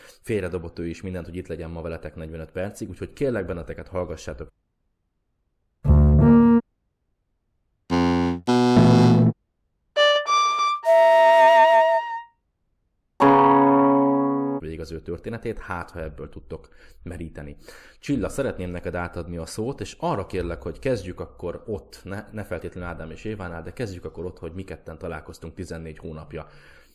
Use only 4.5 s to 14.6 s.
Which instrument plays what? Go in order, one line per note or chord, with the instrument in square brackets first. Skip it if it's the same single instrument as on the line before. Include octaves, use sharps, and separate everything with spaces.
[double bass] D2
A#3
[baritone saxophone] F2
B2
[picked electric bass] A#2 E3 A3
[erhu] D5
D6
[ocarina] E5 [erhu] A#5
[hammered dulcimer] C#3 B3 C#5 A#5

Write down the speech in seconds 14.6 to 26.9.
végig az ő történetét, hát ha ebből tudtok meríteni. Csilla, szeretném neked átadni a szót, és arra kérlek, hogy kezdjük akkor ott, ne, ne feltétlenül Ádám és Évánál, de kezdjük akkor ott, hogy mi ketten találkoztunk 14 hónapja.